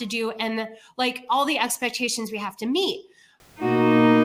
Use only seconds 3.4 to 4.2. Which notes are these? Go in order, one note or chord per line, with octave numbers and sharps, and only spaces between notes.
B2 A#3 D#4 F#4